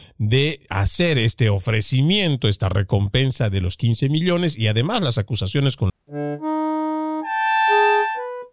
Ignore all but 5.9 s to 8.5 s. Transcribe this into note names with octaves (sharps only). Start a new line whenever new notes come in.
D3
D#4
G5 A5
G#4
B4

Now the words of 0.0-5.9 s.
de hacer este ofrecimiento, esta recompensa de los 15 millones y además las acusaciones con